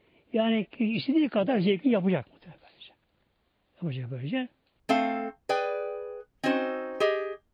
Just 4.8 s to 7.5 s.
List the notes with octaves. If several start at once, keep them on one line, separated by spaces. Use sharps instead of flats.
A3 C4 A4 F5
G#4 B4 D5 G5
C4 C#4 D#4 F#4 C5
G4 G#4 D#5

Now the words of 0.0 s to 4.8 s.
Yani istediği kadar zevkini yapacak muhtemelen. Yapacak böylece.